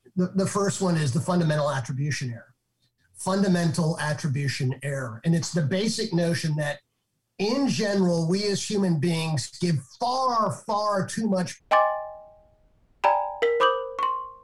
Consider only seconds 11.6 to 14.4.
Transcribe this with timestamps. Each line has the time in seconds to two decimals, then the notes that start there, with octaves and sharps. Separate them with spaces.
11.71 D#5 G5 G#5 C6 D6 A6
13.04 D5 G5 G#5 A#5 B5
13.42 A#4 B6
13.60 C5 B5 D6 D#6 G6 F#7
13.99 C6 C#6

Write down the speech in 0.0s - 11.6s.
the, the first one is the fundamental attribution error. Fundamental attribution error. And it's the basic notion that in general, we as human beings give far, far too much